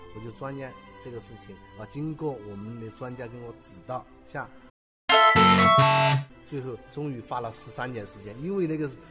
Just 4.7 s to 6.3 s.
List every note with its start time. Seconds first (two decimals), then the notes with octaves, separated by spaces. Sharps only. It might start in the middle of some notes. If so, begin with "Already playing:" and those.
5.09 F4 A4 E5
5.36 F#2 A#3 A4
5.58 E5 C#6
5.78 C#3 A5